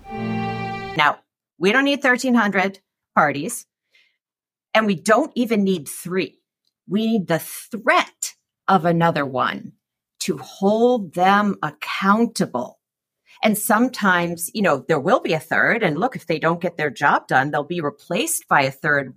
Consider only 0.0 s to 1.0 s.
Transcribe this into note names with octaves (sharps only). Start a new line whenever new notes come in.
A#2 F3 A3 G4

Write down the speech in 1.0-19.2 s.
Now we don't need 1300 parties and we don't even need three. We need the threat of another one to hold them accountable. And sometimes, you know, there will be a third. And look, if they don't get their job done, they'll be replaced by a third